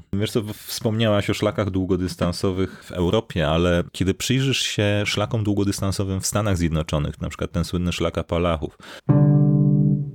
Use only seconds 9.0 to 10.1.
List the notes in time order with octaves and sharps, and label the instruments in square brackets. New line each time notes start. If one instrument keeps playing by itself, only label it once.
[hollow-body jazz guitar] C2 D3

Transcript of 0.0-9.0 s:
Wiesz co, wspomniałaś o szlakach długodystansowych w Europie, ale kiedy przyjrzysz się szlakom długodystansowym w Stanach Zjednoczonych, na przykład ten słynny szlak Apalachów,